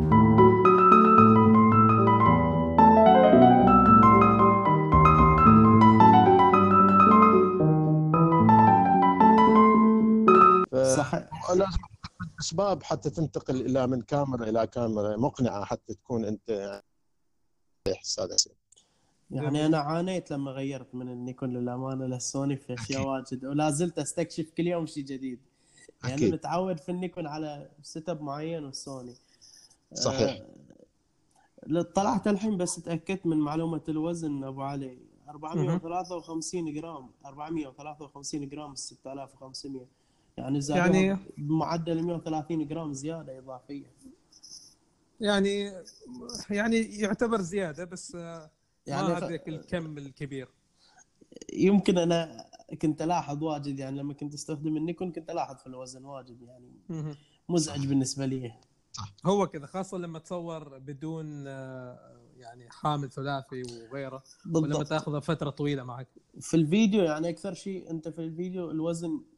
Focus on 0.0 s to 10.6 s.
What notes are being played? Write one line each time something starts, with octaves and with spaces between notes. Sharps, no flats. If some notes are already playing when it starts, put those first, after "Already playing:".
Already playing: D#2
A2 B5
F#3 B5
F#3 D#6
E6
A3 D#6
E6
A2 D#6
B5
A2
C6
A2 E6
D#6
G3
B5
C6
E2 B5
E2
A3 A5
E5
F#2 F#5
C5
D#5
B2 E5
F#5
G5
C2
E6
A2 E6
C6
G3
D#6
G3 C6
D#3 B5
D#2 C6
D#6
D#2 C6
E6
A2 D#6
C6
A2
B5
F#2 A5
F#5
F#3 G5
B5
G2 D#6
E6
G2
E6
D#6
A3 C6
D#6
F#3
D#3
D#3
E3 D#6
B5
A2
A5
A5
F#2 G5
G5
F#2
B5
A3 A5
B5
A3
C6
A3
A3
F#3 D#6
E6
D#6